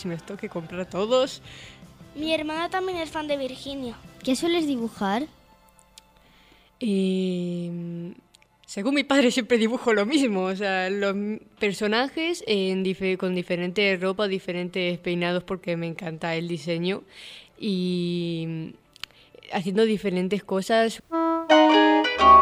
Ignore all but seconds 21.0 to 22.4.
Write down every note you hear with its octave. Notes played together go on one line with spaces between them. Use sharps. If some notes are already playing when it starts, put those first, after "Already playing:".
E4
D#4 D#5 F#5 C6
G#4 C5 D5
B4 D5
D2 C#4 G4 D#5